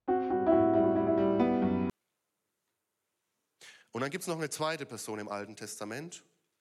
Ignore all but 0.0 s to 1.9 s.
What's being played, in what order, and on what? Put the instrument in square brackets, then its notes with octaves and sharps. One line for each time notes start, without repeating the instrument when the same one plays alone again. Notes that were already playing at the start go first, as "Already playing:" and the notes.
[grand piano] C4 [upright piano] F#4
[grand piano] G3 [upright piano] F#4
[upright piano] E4
[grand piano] A2 [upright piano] F#4
[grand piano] G3 [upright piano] E4
[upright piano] F#4
[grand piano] G3 [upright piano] E4
[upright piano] E4
[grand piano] G3
B3
F#2